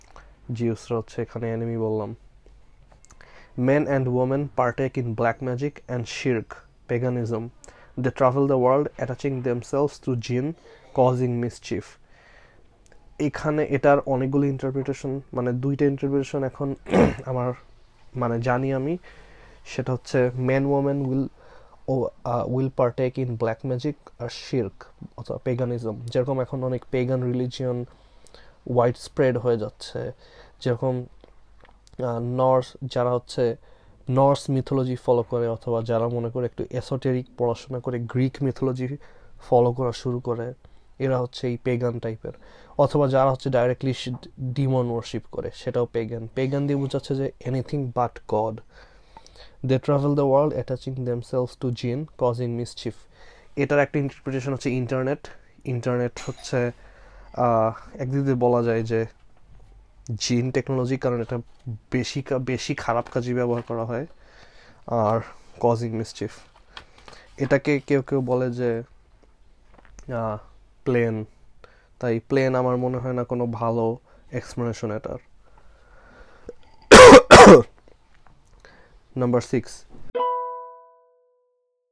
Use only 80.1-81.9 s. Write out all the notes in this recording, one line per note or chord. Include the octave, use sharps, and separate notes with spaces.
B4 E5 B5